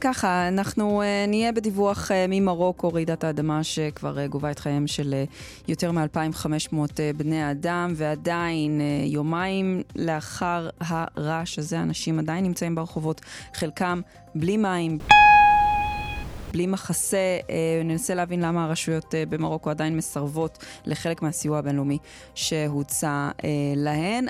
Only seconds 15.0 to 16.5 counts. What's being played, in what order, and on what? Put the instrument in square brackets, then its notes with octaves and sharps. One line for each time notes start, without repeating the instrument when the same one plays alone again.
[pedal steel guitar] G#5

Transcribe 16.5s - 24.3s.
בלי מחסה. אה, ננסה להבין למה הרשויות אה, במרוקו עדיין מסרבות לחלק מהסיוע הבינלאומי שהוצע אה, להן.